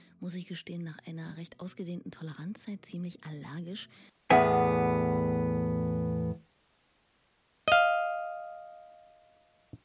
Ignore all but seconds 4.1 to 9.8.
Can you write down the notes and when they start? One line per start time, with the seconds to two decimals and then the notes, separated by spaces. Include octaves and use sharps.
4.30 E2 A2 B3 E5 G#5
7.68 D#5 F5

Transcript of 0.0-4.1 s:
muss ich gestehen, nach einer recht ausgedehnten Toleranzzeit ziemlich allergisch,